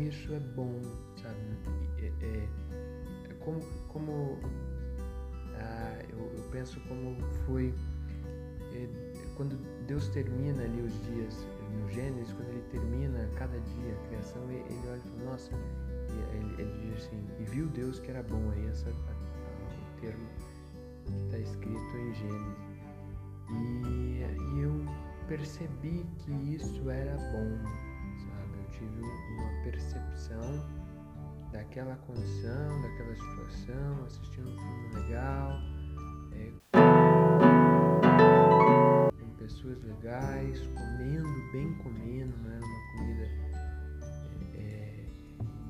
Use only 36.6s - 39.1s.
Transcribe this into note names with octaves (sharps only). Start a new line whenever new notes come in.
F#2 C#3 E3 B3 A4
F#2 C#3 E3 B3
F#2 C#3 E3 B3 B4
A4
A5
B5
C#6
F#2 C#3 E3 B3 B5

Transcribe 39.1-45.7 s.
com pessoas legais, comendo, bem comendo, não era uma comida